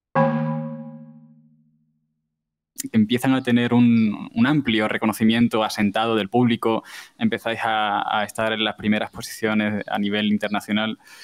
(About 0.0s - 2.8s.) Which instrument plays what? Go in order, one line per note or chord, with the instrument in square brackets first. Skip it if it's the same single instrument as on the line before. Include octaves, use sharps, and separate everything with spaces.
[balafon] D#3 A3 A#3 B5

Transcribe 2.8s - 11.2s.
que empiezan a tener un, amplio reconocimiento asentado del público, empezáis a, estar en las primeras posiciones a nivel internacional,